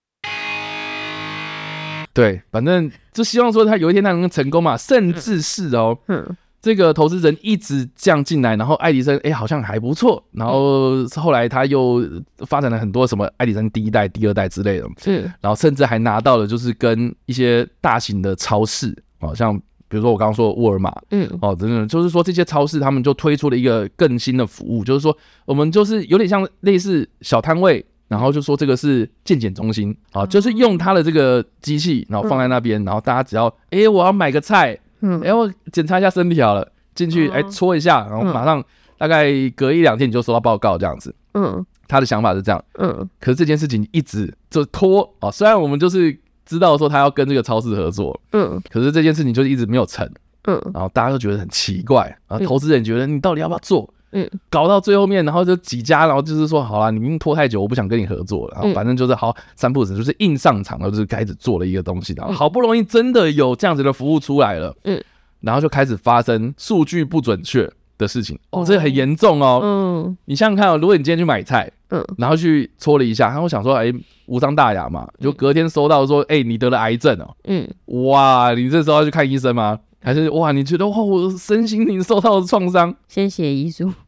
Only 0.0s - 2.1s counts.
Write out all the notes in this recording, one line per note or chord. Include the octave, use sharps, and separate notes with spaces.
D#3 G#4